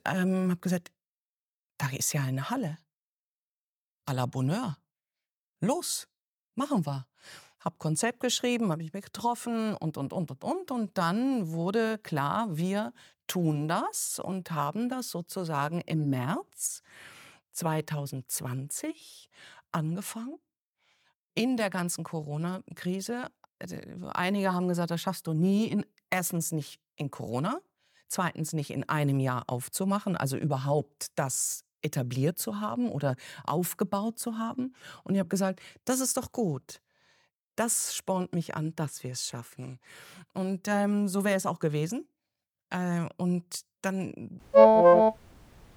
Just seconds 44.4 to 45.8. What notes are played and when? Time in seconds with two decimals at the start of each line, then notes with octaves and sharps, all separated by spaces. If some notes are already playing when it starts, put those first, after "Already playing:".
44.55 A3 C#5
44.75 F3
44.84 C5
44.93 A3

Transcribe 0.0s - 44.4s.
ähm, habe gesagt, da ist ja eine Halle. À la Bonheur. Los, machen wir. Hab Konzept geschrieben, habe ich mich getroffen und, und, und, und, und. Und dann wurde klar, wir tun das und haben das sozusagen im März 2020 angefangen in der ganzen Corona-Krise. Also, einige haben gesagt, das schaffst du nie. In, erstens nicht in Corona, zweitens nicht in einem Jahr aufzumachen, also überhaupt das etabliert zu haben oder aufgebaut zu haben. Und ich habe gesagt, das ist doch gut. Das spornt mich an, dass wir es schaffen. Und ähm, so wäre es auch gewesen. Äh, und dann,